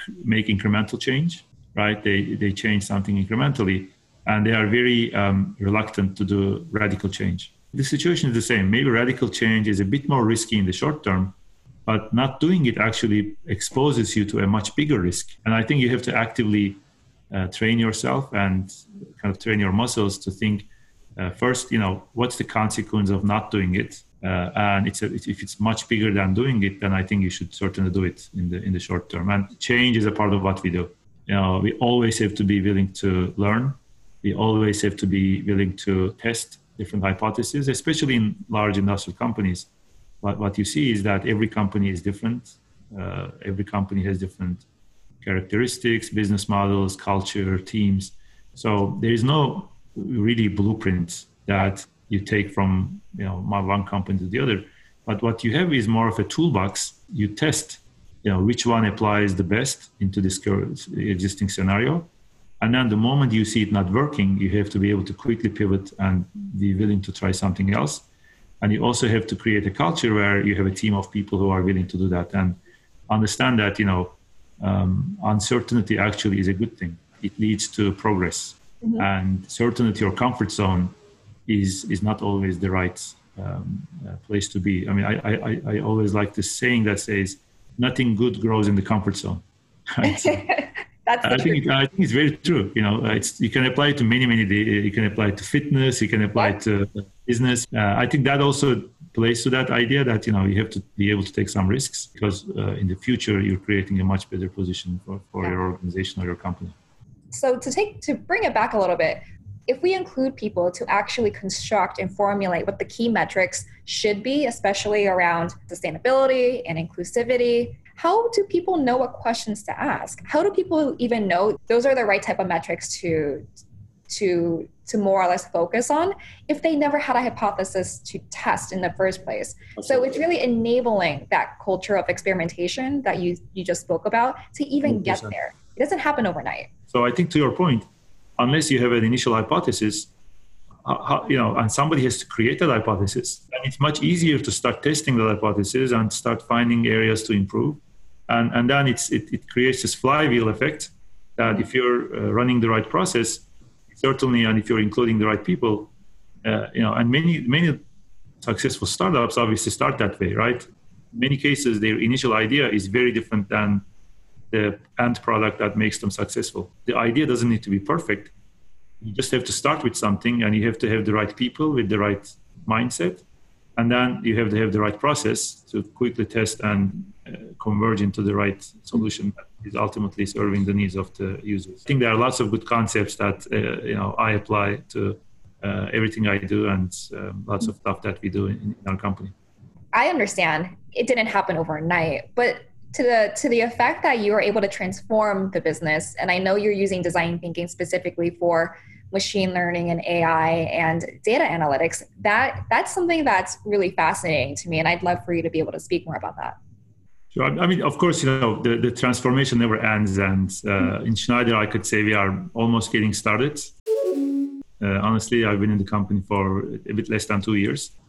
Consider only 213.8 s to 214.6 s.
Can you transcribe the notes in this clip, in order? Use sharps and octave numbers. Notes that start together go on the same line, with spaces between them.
A4
C#5
F#4
C#4